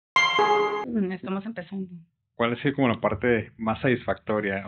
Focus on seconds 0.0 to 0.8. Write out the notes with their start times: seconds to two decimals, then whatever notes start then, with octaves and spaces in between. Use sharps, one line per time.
0.16 C6
0.39 G#4